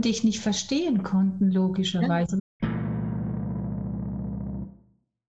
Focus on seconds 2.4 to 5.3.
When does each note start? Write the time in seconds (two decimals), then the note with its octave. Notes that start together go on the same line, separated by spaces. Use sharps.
2.62 C2 A#2 E3 A3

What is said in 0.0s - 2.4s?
dich nicht verstehen konnten, logischerweise. Ja.